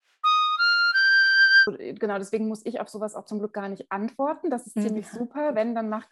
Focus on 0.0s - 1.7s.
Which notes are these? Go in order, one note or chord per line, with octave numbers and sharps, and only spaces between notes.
D#6
F6
G6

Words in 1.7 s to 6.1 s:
genau, deswegen muss ich auf sowas auch zum Glück gar nicht antworten. Das ist mhm. ziemlich super. Wenn, dann macht